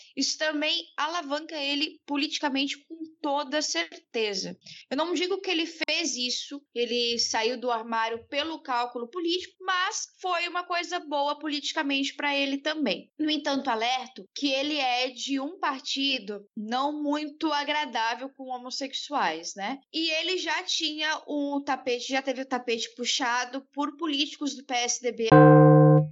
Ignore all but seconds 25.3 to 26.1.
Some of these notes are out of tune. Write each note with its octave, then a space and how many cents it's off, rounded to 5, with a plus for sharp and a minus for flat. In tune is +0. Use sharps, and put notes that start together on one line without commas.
D#3 -40 C5 +0 F#5 +0